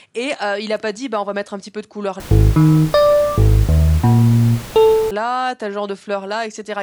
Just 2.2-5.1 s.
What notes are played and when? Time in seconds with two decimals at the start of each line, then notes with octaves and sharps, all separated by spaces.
2.31 G#1
2.56 D#3
2.94 D5
3.38 G#1
3.69 D#2
4.03 A#2
4.76 A4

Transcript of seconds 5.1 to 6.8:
là, tel genre de fleurs là, etc.